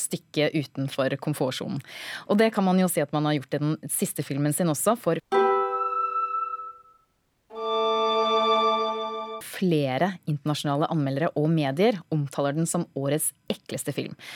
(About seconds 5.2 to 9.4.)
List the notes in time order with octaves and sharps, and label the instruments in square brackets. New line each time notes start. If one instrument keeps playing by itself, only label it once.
[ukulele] G4 B4 [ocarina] E6
[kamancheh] A3 D6